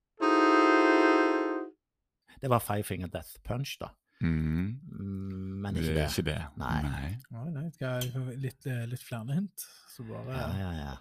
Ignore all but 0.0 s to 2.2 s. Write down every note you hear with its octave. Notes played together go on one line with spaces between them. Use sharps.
D#4 E4 F#4 G#4 A4 C5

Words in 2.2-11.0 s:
Det var Five Finger Death Punch, da. Mm, Men Det ikke er det. ikke det. Nei. Nei, nei, skal jeg litt, eh, litt flere hint? Så bare Ja, ja, ja.